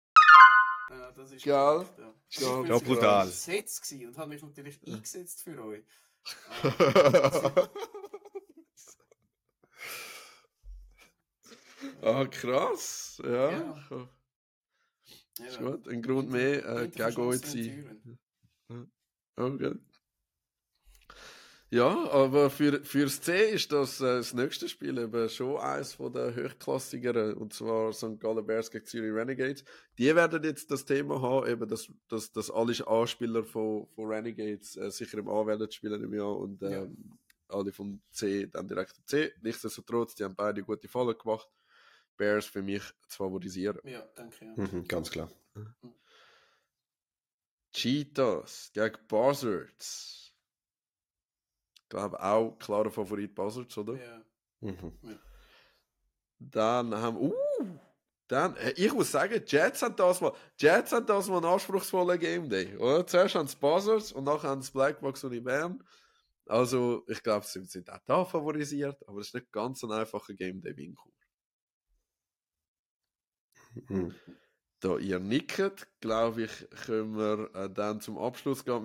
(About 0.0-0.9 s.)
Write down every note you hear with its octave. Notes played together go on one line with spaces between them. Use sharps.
D#6
A6
F6
C6
F#6